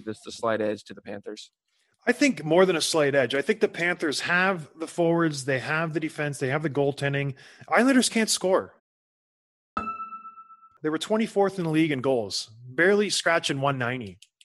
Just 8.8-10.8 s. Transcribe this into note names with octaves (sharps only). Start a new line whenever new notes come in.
E6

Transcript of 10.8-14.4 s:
They were 24th in the league in goals, barely scratching 190.